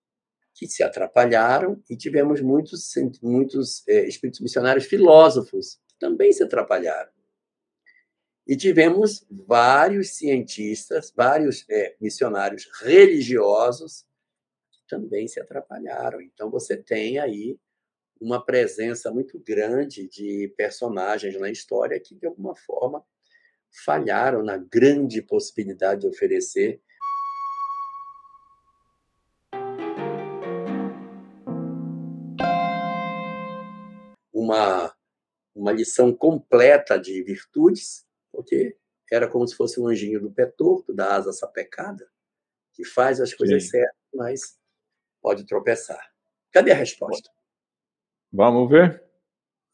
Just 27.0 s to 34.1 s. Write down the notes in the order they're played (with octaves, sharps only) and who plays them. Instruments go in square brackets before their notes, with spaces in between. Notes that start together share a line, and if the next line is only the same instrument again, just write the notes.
[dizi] C#6
[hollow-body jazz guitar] B2 G4 G5
E4 G4 G#4
D3 G3 G#3 F4 A#4
G4
F3 A#4 C#5
G3 A#3 C4 D#4 F4 F#4
[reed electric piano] E3 A#3 C4
[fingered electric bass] F3 G#3 C#4 [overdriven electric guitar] C5 [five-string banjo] F5 G5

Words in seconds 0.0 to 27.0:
que se atrapalharam e tivemos muitos, muitos é, espíritos missionários filósofos que também se atrapalharam. E tivemos vários cientistas, vários é, missionários religiosos que também se atrapalharam. Então, você tem aí uma presença muito grande de personagens na história que, de alguma forma, falharam na grande possibilidade de oferecer